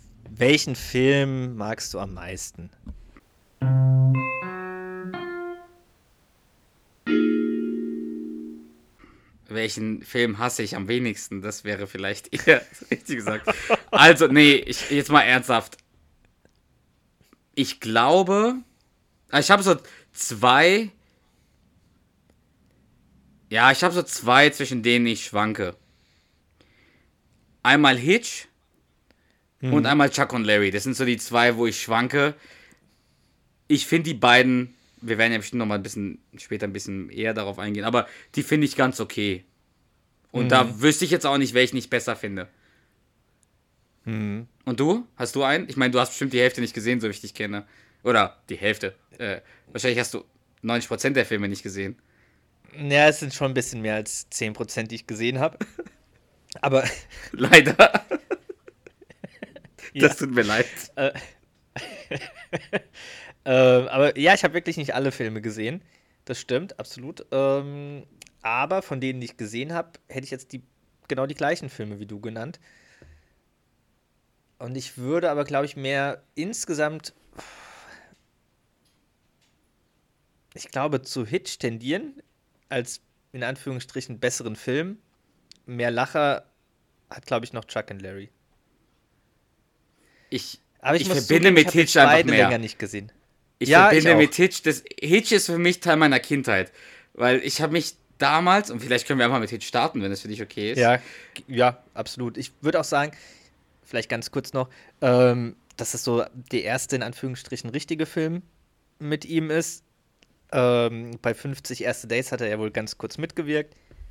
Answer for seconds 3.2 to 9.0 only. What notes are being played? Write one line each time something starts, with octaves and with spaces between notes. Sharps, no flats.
C3
C5
F#3
F4
A#3 D#4 F4 F#4 G#4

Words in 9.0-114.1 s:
Welchen Film hasse ich am wenigsten? Das wäre vielleicht eher richtig gesagt. Also, nee, ich, jetzt mal ernsthaft. Ich glaube, ah, ich habe so zwei. Ja, ich habe so zwei, zwischen denen ich schwanke. Einmal Hitch und einmal Chuck und Larry. Das sind so die zwei, wo ich schwanke. Ich finde die beiden, wir werden ja bestimmt noch mal ein bisschen später ein bisschen eher darauf eingehen, aber die finde ich ganz okay. Und da wüsste ich jetzt auch nicht, welchen ich besser finde. Und du? Hast du einen? Ich meine, du hast bestimmt die Hälfte nicht gesehen, so wie ich dich kenne. Oder die Hälfte. Äh, wahrscheinlich hast du 90% der Filme nicht gesehen. Ja, es sind schon ein bisschen mehr als 10%, die ich gesehen habe. Aber Leider. Das tut mir leid. Ähm, aber ja, ich habe wirklich nicht alle Filme gesehen. Das stimmt, absolut. Ähm, aber von denen, die ich gesehen habe, hätte ich jetzt die, genau die gleichen Filme wie du genannt. Und ich würde aber, glaube ich, mehr insgesamt, ich glaube, zu Hitch tendieren, als in Anführungsstrichen besseren Film. Mehr Lacher hat, glaube ich, noch Chuck and Larry. Ich, Aber ich, Ich verbinde zugeben, mit ich habe Hitch einfach mehr. länger nicht gesehen. ich Ja, ich verbinde auch. mit Hitch. Das, Hitch ist für mich Teil meiner Kindheit. Weil ich habe mich damals, und vielleicht können wir einfach mit Hitch starten, wenn das für dich okay ist. Ja, ja, absolut. Ich würde auch sagen, vielleicht ganz kurz noch, ähm, dass es so der erste in Anführungsstrichen richtige Film mit ihm ist. Ähm, bei 50 erste Days hat er ja wohl ganz kurz mitgewirkt,